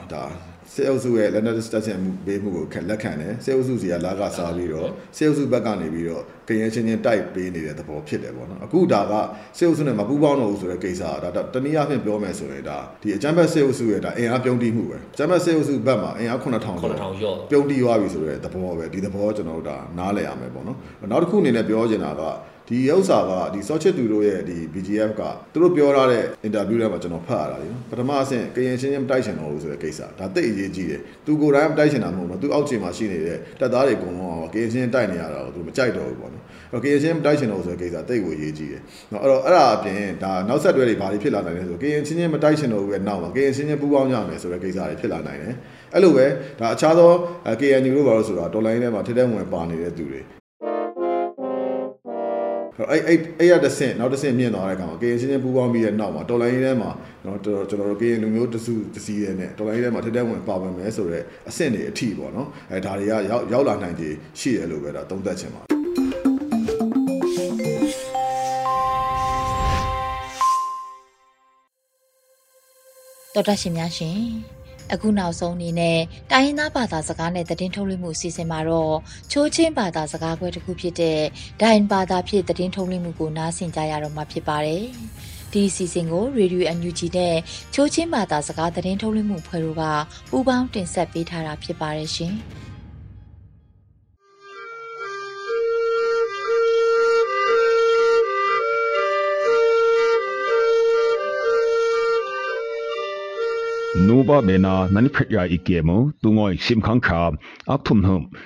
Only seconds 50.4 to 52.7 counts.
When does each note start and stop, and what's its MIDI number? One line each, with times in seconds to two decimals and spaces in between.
50.61 50.85 57
50.61 50.85 63
50.61 50.85 65
50.61 50.85 70
50.61 50.85 74
50.97 51.24 56
50.97 51.24 60
50.97 51.24 65
51.39 51.86 48
51.39 51.86 54
51.39 51.86 56
51.39 51.86 60
52.06 52.66 43
52.06 52.66 58
52.06 52.66 64
52.06 52.66 74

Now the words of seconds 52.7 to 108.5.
အဲ့အဲ့အဲ့ရတဲ့ဆင့်နောက်တစ်ဆင့်မြင့်သွားတဲ့အခါမှာ KN ချင်းချင်းပူးပေါင်းပြီးတဲ့နောက်မှာတော်လိုင်းထဲမှာ နော်ကျွန်တော်တို့ KN လူမျိုးတစုတစည်းရဲနဲ့တော်လိုင်းထဲမှာထက်တဲ့ဝင်ပါဝင်မယ်ဆိုတော့အဆင့်တွေအထိပေါ့နော်အဲဒါတွေကရောက်ရောက်လာနိုင်ခြေ ရှိတယ်လို့ပဲဒါသုံးသပ်ချင်ပါတယ်တော်တရှင်များရှင်အခုနောက်ဆုံးအနေနဲ့တိုင်းရင်းသားဘာသာစကားနဲ့သတင်းထုတ်လွှင့်မှုအစီအစဉ်မှာတော့ချိုးချင်းဘာသာစကားခွဲတစ်ခုဖြစ်တဲ့ဒိုင်ဘာသာဖြစ်သတင်းထုတ်လွှင့်မှုကိုနားဆင်ကြရတော့မှာဖြစ်ပါတယ်။ ဒီအစီအစဉ်ကို Radio NUG နဲ့ ချိုးချင်းဘာသာစကားသတင်းထုတ်လွှင့်မှုဖွဲ့တို့ကပူးပေါင်းတင်ဆက်ပေးထားတာဖြစ်ပါတယ်ရှင်။ nuba bena nani phet ya ikemo tungoi simkhang kha apthum hum